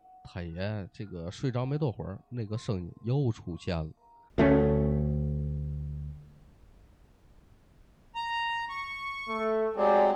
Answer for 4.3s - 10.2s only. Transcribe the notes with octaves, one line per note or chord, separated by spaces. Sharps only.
D2 A3 C4 C#4
A#5
C#6
A3
F#3 G#3 C4 G4 D5 G#5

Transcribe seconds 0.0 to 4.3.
他也这个睡着没多会儿，那个声音又出现了。